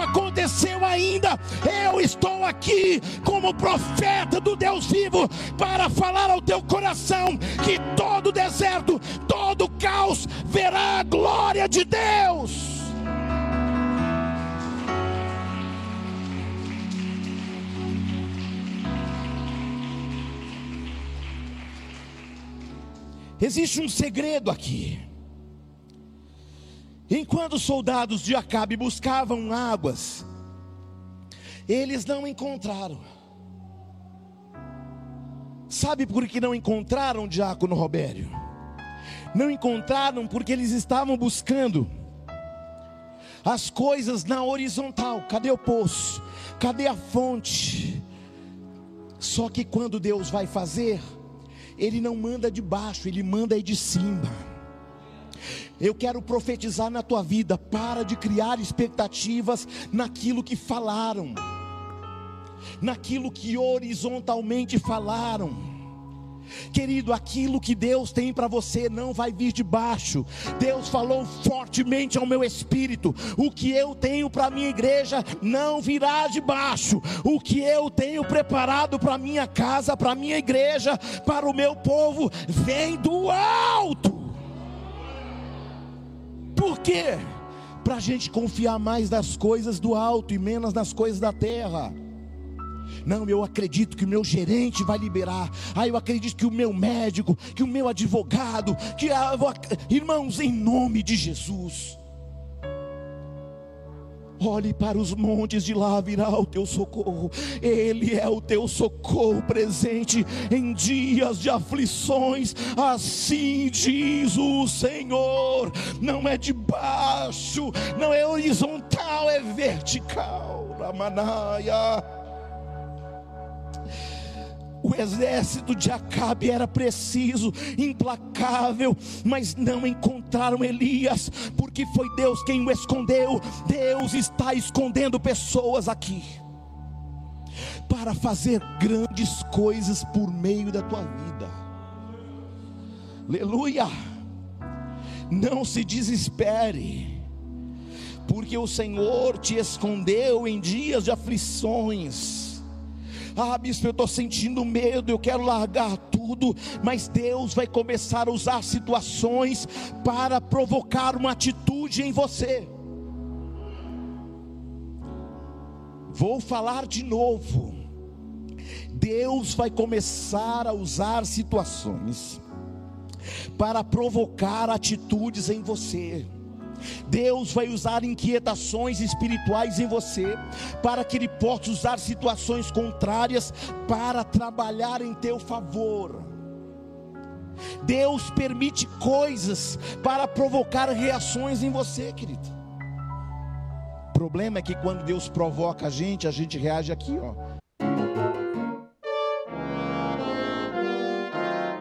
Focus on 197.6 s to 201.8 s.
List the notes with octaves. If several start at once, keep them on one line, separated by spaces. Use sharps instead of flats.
D3 G#3 B3 C#4 E4 F4
F4 G#4 B4 C#5 F5
F4 F#4 A4 A#4 D#5 E5
F4 G4 B4
D#3 A#3 C#4
A4 C#5 D5
C#2 E3 A#3
A#1 G#2 A3 C4
G3 A#3 B3 F4
D#3 F#3 A3 C4 D#4 F4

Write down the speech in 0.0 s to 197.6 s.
aconteceu ainda, eu estou aqui como profeta do Deus vivo para falar ao teu coração que todo deserto, todo caos verá a glória de Deus. Existe um segredo aqui. Enquanto os soldados de Acabe buscavam águas, eles não encontraram. Sabe por que não encontraram Diácono Robério? Não encontraram porque eles estavam buscando as coisas na horizontal. Cadê o poço? Cadê a fonte? Só que quando Deus vai fazer, ele não manda de baixo, ele manda aí de cima. Eu quero profetizar na tua vida, para de criar expectativas naquilo que falaram, naquilo que horizontalmente falaram. Querido, aquilo que Deus tem para você não vai vir de baixo. Deus falou fortemente ao meu espírito: o que eu tenho para minha igreja não virá de baixo. O que eu tenho preparado para minha casa, para minha igreja, para o meu povo, vem do alto. Por quê? Para a gente confiar mais nas coisas do alto e menos nas coisas da terra. Não, eu acredito que o meu gerente vai liberar. Ah, eu acredito que o meu médico, que o meu advogado, que a... irmãos, em nome de Jesus. Olhe para os montes, de lá virá o teu socorro. Ele é o teu socorro presente em dias de aflições. Assim diz o Senhor. Não é de baixo, não é horizontal, é vertical. Ramanaia. O exército de Acabe era preciso, implacável, mas não encontraram Elias, porque foi Deus quem o escondeu. Deus está escondendo pessoas aqui para fazer grandes coisas por meio da tua vida. Aleluia! Não se desespere, porque o Senhor te escondeu em dias de aflições ah, bispo, eu estou sentindo medo, eu quero largar tudo. Mas Deus vai começar a usar situações para provocar uma atitude em você. Vou falar de novo. Deus vai começar a usar situações para provocar atitudes em você. Deus vai usar inquietações espirituais em você, para que Ele possa usar situações contrárias para trabalhar em teu favor. Deus permite coisas para provocar reações em você, querido. O problema é que quando Deus provoca a gente, a gente reage aqui, ó,